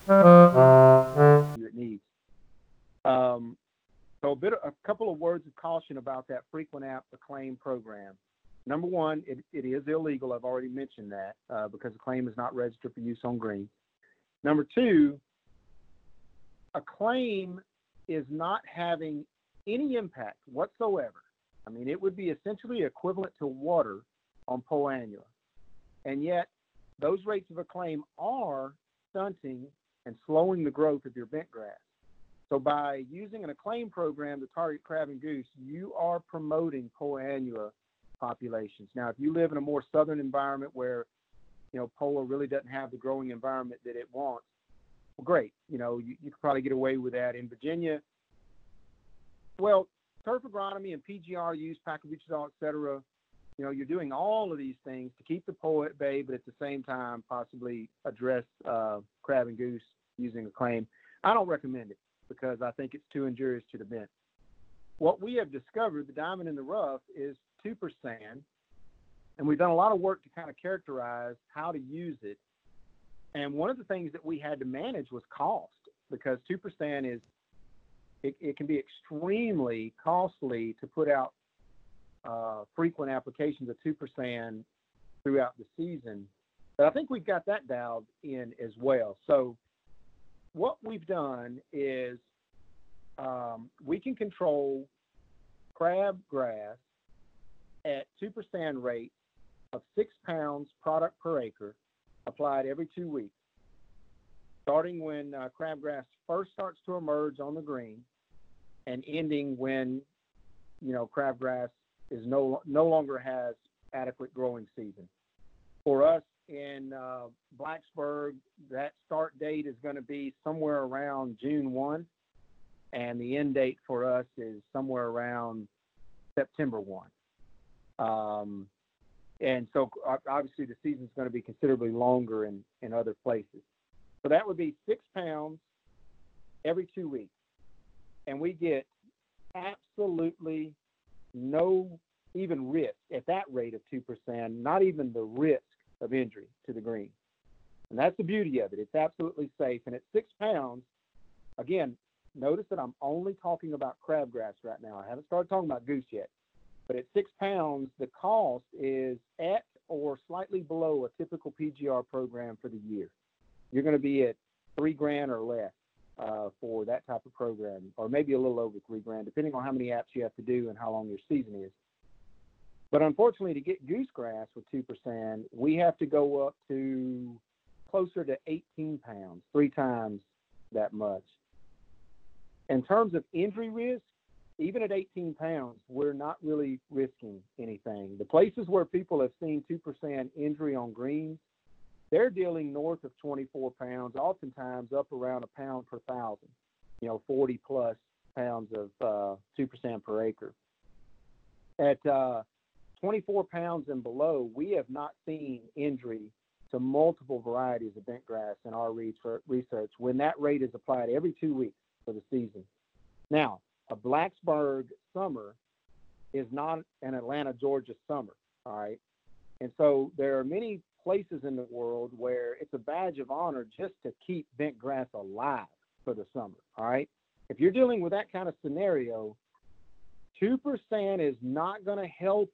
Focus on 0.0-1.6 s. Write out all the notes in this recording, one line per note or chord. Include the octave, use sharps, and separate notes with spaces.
G3
F3
C3
D3